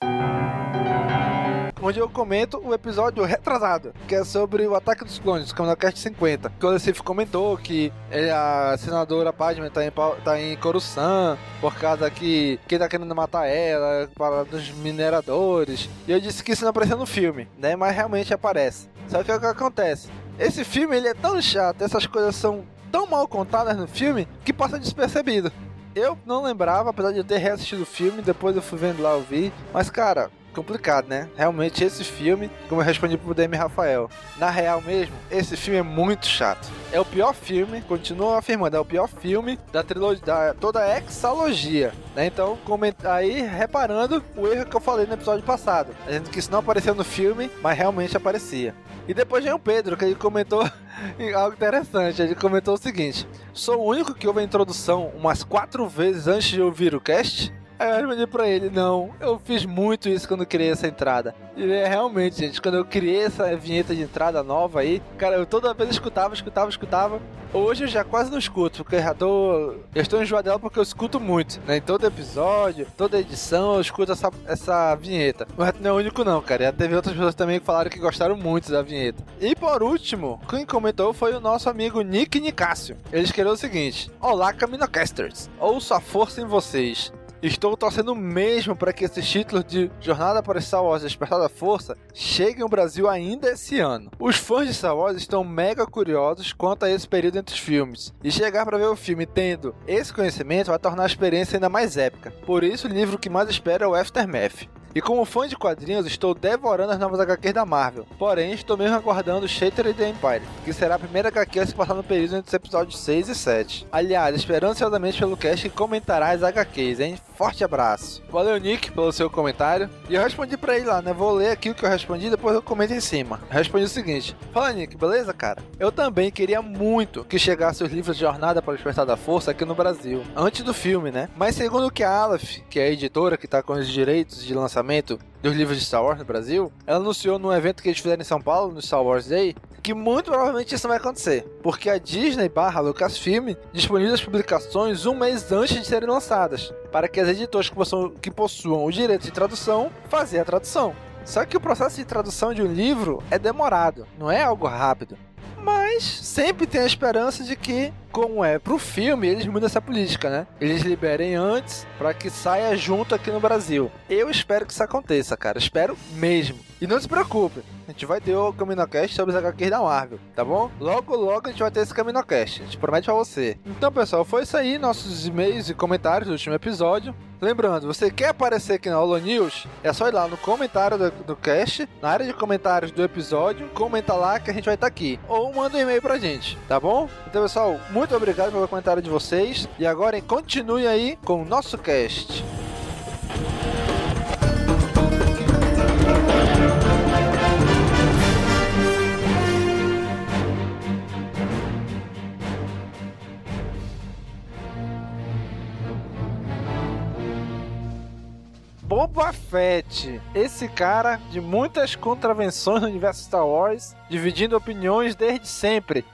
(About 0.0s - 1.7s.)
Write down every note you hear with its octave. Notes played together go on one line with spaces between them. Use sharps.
B2 G5
C#2
C#2
G3
B2 G5
F#5
C#2
F5
C#2 G5
F#5
G3
G5
C#3 G#5